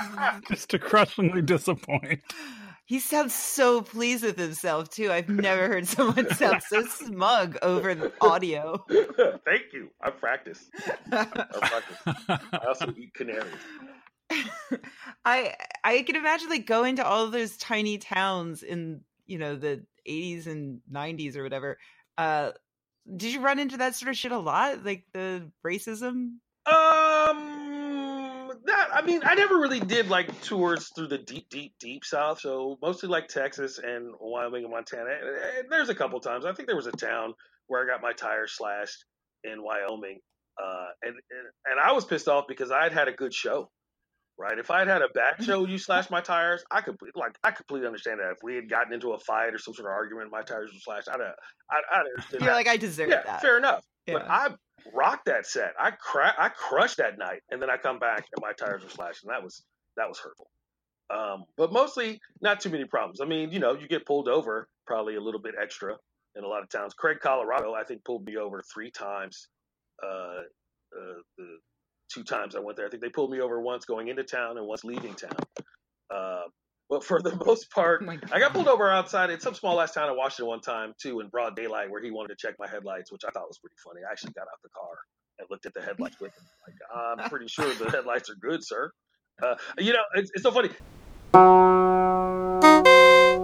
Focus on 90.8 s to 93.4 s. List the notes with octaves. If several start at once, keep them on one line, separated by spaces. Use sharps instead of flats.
F#3
D#4
C5